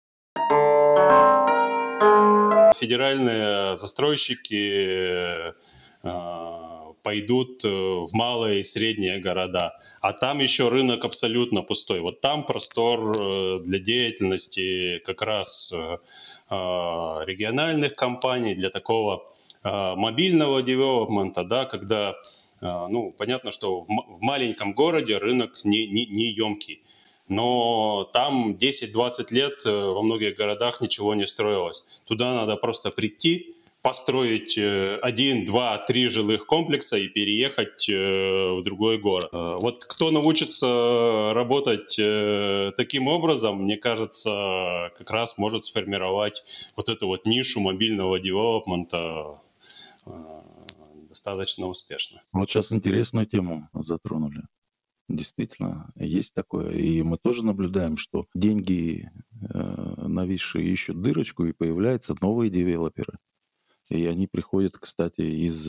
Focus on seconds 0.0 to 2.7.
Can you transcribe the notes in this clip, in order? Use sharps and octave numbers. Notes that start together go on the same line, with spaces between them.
A#5
D3
F#3
C4
A#4
G#3
E5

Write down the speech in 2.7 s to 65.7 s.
федеральные застройщики пойдут в малые и средние города. А там еще рынок абсолютно пустой. Вот там простор для деятельности как раз региональных компаний, для такого мобильного девелопмента, да, когда, а, ну, понятно, что в, в маленьком городе рынок не, не, не емкий, но там 10-20 лет э, во многих городах ничего не строилось. Туда надо просто прийти, построить э, один, два, три жилых комплекса и переехать э, в другой город. Вот кто научится работать таким образом, мне кажется, как раз может сформировать вот эту вот нишу мобильного девелопмента Э, достаточно успешно. Вот сейчас интересную тему затронули. Действительно, есть такое. И мы тоже наблюдаем, что деньги э, нависшие ищут дырочку, и появляются новые девелоперы. И они приходят, кстати, из